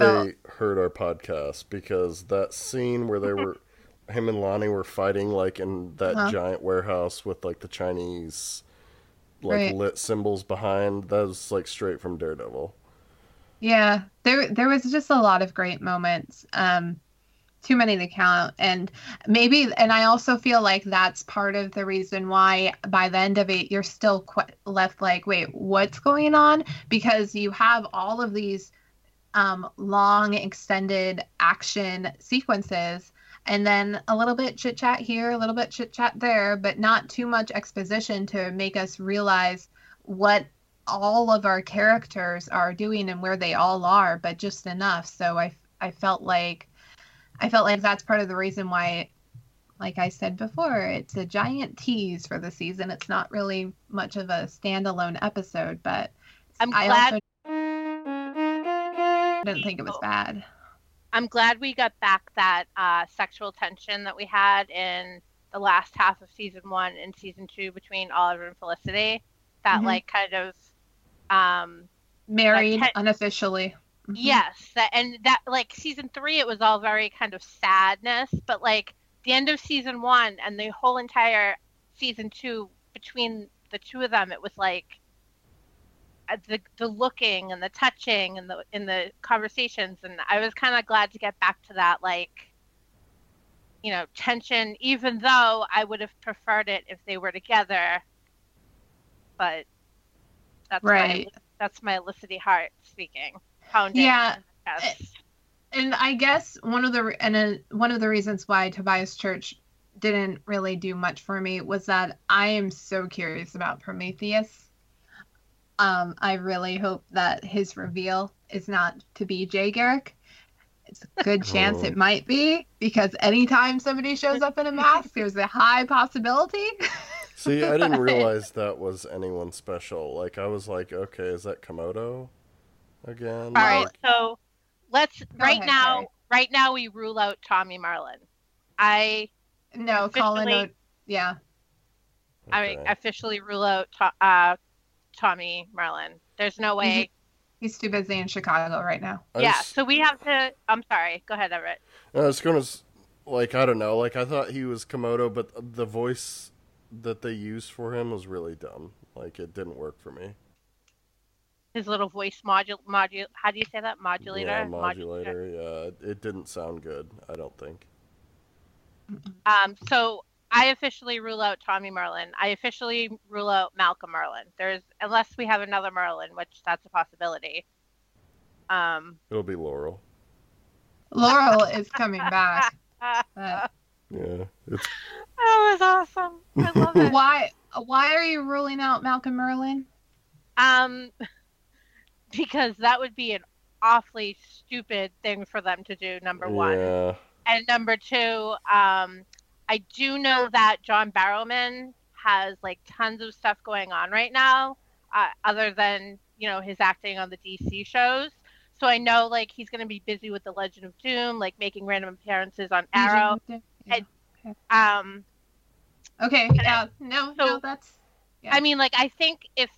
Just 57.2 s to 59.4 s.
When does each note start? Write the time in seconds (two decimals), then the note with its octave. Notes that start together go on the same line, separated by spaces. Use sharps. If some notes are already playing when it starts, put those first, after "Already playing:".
57.47 D#4
58.06 C#4
58.35 D#4
58.65 F4
58.94 F4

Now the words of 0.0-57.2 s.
felt- they heard our podcast because that scene where they were, him and Lonnie were fighting like in that Uh-huh. giant warehouse with like the Chinese, like Right. lit symbols behind. That was like straight from Daredevil. Yeah, there there was just a lot of great moments. Um, too many to count, and maybe, and I also feel like that's part of the reason why by the end of it you're still qu- left like, wait, what's going on? Because you have all of these um, long, extended action sequences. And then a little bit chit chat here, a little bit chit chat there, but not too much exposition to make us realize what all of our characters are doing and where they all are, but just enough. So I, I felt like, I felt like that's part of the reason why, like I said before, it's a giant tease for the season. It's not really much of a standalone episode, but I'm I also